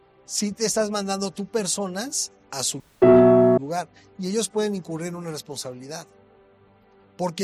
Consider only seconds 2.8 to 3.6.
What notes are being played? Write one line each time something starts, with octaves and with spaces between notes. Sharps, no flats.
B2 F#3 E5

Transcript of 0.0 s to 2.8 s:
sí te estás mandando tú personas a su